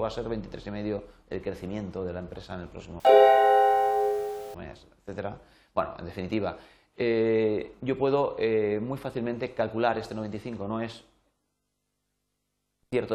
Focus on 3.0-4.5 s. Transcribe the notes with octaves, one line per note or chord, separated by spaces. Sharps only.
G#4 C5 E5 G5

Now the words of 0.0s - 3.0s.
va a ser 23,5 el crecimiento de la empresa en el próximo